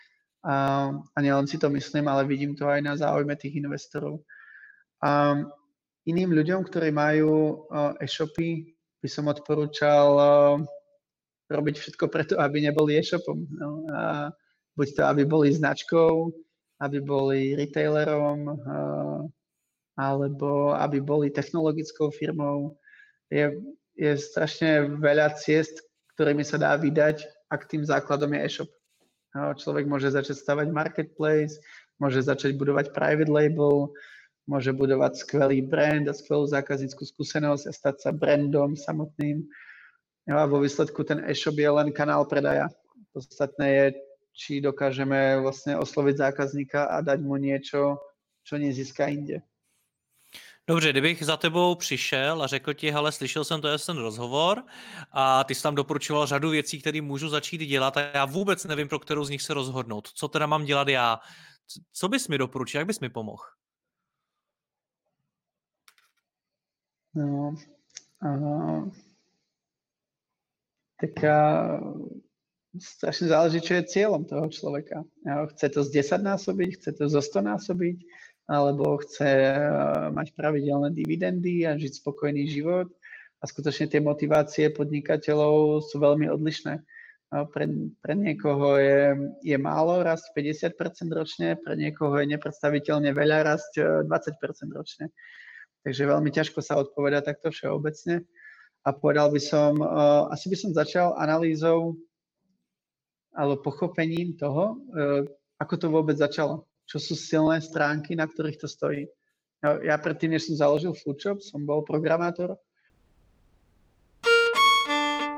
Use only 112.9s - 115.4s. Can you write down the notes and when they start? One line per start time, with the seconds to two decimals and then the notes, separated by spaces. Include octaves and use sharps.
114.24 A#4
114.55 C#6
114.88 D4